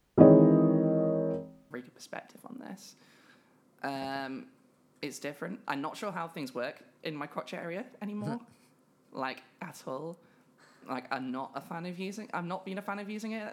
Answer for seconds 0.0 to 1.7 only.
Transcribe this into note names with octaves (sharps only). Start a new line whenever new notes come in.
D#3 E3 G#3 C4 C#5 D#5